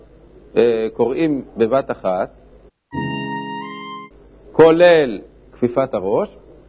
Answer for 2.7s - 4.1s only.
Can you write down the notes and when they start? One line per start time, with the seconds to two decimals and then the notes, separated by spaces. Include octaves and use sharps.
2.92 C#3 E3 G#3 A#5
3.26 A#5
3.62 C6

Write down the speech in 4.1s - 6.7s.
כולל כפיפת הראש,